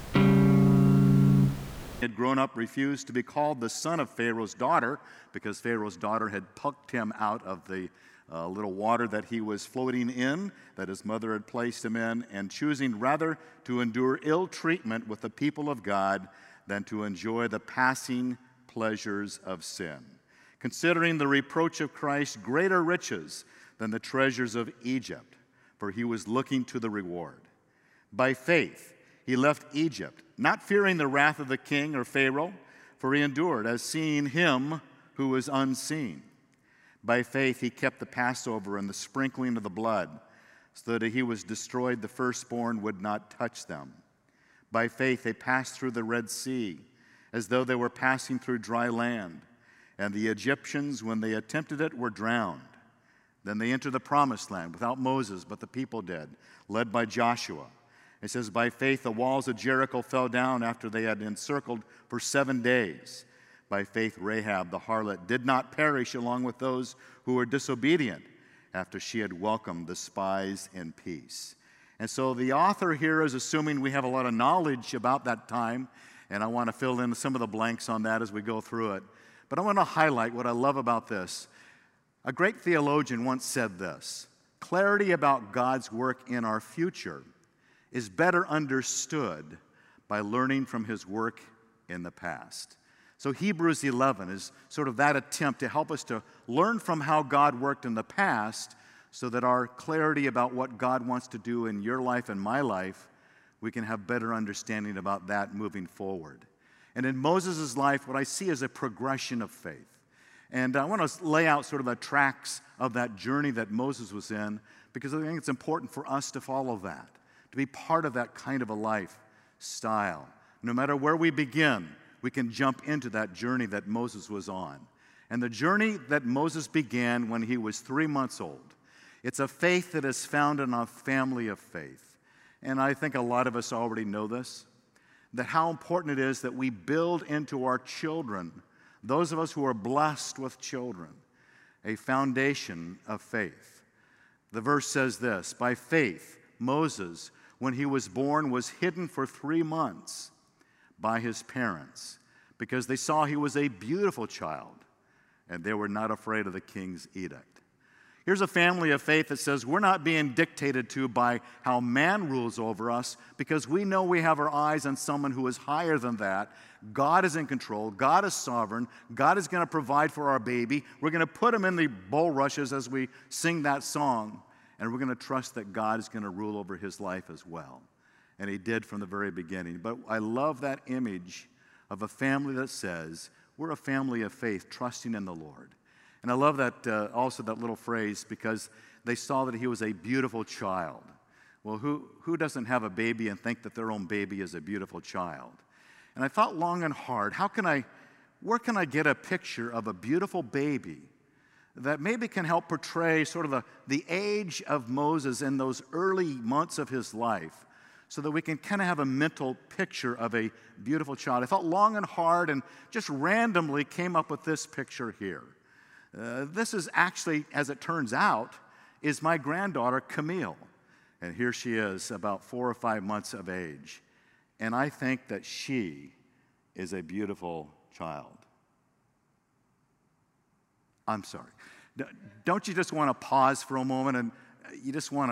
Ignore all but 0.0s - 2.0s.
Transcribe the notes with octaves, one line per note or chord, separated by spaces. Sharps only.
C#3 G3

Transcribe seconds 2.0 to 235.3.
had grown up, refused to be called the son of Pharaoh's daughter because Pharaoh's daughter had plucked him out of the uh, little water that he was floating in, that his mother had placed him in, and choosing rather to endure ill treatment with the people of God than to enjoy the passing pleasures of sin considering the reproach of Christ greater riches than the treasures of Egypt, for he was looking to the reward. By faith, he left Egypt, not fearing the wrath of the king or Pharaoh, for he endured as seeing him who was unseen. By faith, he kept the Passover and the sprinkling of the blood, so that he was destroyed, the firstborn would not touch them. By faith, they passed through the Red Sea as though they were passing through dry land and the Egyptians, when they attempted it, were drowned. Then they entered the promised land without Moses, but the people did, led by Joshua. It says, By faith, the walls of Jericho fell down after they had encircled for seven days. By faith, Rahab the harlot did not perish along with those who were disobedient after she had welcomed the spies in peace. And so the author here is assuming we have a lot of knowledge about that time, and I want to fill in some of the blanks on that as we go through it. But I want to highlight what I love about this. A great theologian once said this clarity about God's work in our future is better understood by learning from his work in the past. So, Hebrews 11 is sort of that attempt to help us to learn from how God worked in the past so that our clarity about what God wants to do in your life and my life, we can have better understanding about that moving forward. And in Moses' life, what I see is a progression of faith. And I want to lay out sort of the tracks of that journey that Moses was in because I think it's important for us to follow that, to be part of that kind of a lifestyle. No matter where we begin, we can jump into that journey that Moses was on. And the journey that Moses began when he was three months old, it's a faith that is found in a family of faith. And I think a lot of us already know this that how important it is that we build into our children, those of us who are blessed with children, a foundation of faith. The verse says this By faith, Moses, when he was born, was hidden for three months by his parents because they saw he was a beautiful child and they were not afraid of the king's edict. Here's a family of faith that says we're not being dictated to by how man rules over us because we know we have our eyes on someone who is higher than that. God is in control, God is sovereign, God is going to provide for our baby. We're going to put him in the bulrushes as we sing that song, and we're going to trust that God is going to rule over his life as well. And he did from the very beginning. But I love that image of a family that says, we're a family of faith, trusting in the Lord. And I love that uh, also that little phrase because they saw that he was a beautiful child. Well, who, who doesn't have a baby and think that their own baby is a beautiful child? And I thought long and hard, how can I, where can I get a picture of a beautiful baby that maybe can help portray sort of the, the age of Moses in those early months of his life so that we can kind of have a mental picture of a beautiful child? I thought long and hard and just randomly came up with this picture here. Uh, this is actually, as it turns out, is my granddaughter Camille. And here she is, about four or five months of age. And I think that she is a beautiful child. I'm sorry. Don't you just want to pause for a moment and uh, you just want